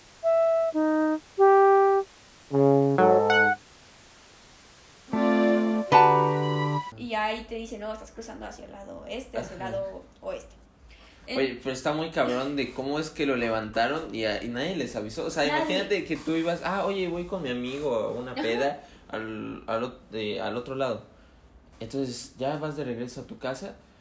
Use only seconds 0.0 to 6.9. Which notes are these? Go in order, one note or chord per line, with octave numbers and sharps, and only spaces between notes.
E5
D#4
G4
C#3
G#2 F#3 A4
F#5
A3 C4 F4 D5
D3 F#4 G4 B4 D5 F#5 A5 A#5
B5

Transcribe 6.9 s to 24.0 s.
Y ahí te dice, no, estás cruzando hacia el lado este, hacia el lado oeste. Eh, Oye, pero está muy cabrón de cómo es que lo levantaron y, a- y nadie les avisó. O sea, Nadie. imagínate que tú ibas, ah, oye, voy con mi amigo a una Ajá. peda al, al, de- al otro lado. Entonces ya vas de regreso a tu casa